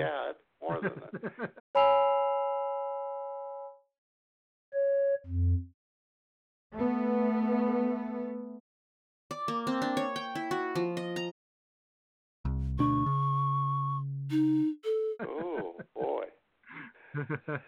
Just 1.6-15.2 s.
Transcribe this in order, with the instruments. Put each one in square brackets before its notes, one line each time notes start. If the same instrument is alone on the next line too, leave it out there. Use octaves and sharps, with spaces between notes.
[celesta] C#5 G#5 B5 E6 C7 F7
[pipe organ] C#5
F2
[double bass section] A3 B3
[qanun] D5
A#3
C4
D4
C#5
G5
E4
F#4
F3
D#5
A#5
[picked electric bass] C2
[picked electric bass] D2 B2 D4 [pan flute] C#6
[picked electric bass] C#3
[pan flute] D#4
A4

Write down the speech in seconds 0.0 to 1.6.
yeah, it's more than that.